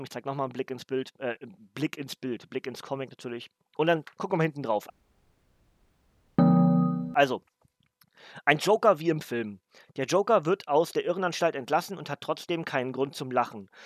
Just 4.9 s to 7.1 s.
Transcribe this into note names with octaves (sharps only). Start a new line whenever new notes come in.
D3 F3 B3 D#6